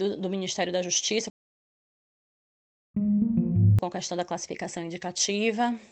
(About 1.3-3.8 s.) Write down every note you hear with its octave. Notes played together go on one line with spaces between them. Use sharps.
G#3
A#3
F3
G#2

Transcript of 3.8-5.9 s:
com a questão da classificação indicativa,